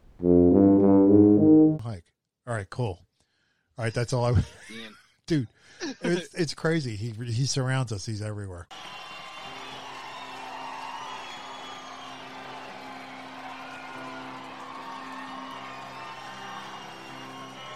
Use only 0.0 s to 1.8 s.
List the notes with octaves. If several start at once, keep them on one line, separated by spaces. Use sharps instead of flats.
F2
G2
G2
G#2
D#3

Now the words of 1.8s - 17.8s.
hike. All right, cool. All right, that's all I. Man. Dude, it's, it's crazy. He he surrounds us. He's everywhere.